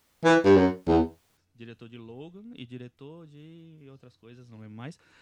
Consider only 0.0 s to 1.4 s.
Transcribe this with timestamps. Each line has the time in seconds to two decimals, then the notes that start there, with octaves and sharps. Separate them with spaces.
0.25 E3
0.45 G2
0.56 F#2
0.87 E2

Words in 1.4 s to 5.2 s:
diretor de Logan e diretor de outras coisas, não lembro mais.